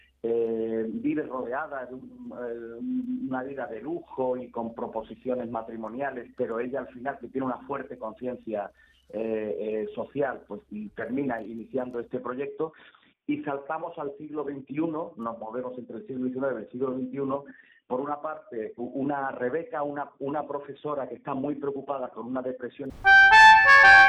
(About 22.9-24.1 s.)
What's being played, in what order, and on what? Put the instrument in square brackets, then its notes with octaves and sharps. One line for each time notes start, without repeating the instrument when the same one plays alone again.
[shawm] G5
A5
C#5
G5